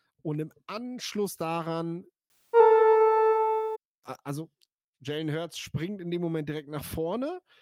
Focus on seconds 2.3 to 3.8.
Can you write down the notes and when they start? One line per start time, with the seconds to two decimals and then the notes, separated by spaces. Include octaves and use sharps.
2.53 A#4
2.60 A4